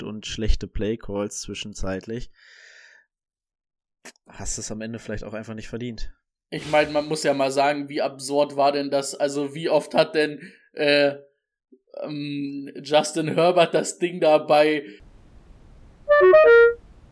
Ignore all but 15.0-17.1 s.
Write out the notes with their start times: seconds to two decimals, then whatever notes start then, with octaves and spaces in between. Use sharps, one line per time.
16.10 D5
16.22 F#4
16.33 D#5
16.45 A#4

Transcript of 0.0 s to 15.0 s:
und schlechte Playcalls zwischenzeitlich, hast es am Ende vielleicht auch einfach nicht verdient. Ich meine, man muss ja mal sagen, wie absurd war denn das? Also wie oft hat denn äh, ähm, Justin Herbert das Ding da bei